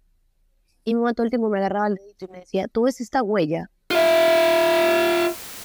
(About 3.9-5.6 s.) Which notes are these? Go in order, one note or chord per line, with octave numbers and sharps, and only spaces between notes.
F4 E5